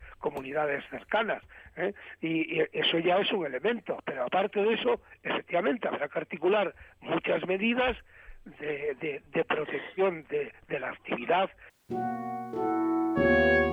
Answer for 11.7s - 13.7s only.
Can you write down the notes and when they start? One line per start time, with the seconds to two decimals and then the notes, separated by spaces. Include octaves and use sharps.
11.89 B2 A#3 F#4
12.53 E4 F#4 A4
13.17 D#2 B3 F4 G4 C#5